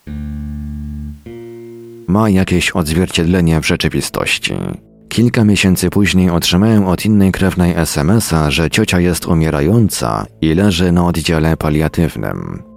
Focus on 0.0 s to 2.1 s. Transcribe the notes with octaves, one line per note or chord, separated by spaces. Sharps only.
D2
A#2